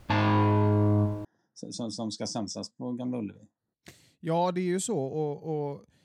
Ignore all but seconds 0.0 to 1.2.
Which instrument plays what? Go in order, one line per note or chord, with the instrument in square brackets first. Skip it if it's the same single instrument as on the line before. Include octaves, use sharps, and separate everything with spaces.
[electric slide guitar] G#2 A5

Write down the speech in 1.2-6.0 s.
som, som ska samsas på Gamla Ullevi. Ja, det är ju så. och, och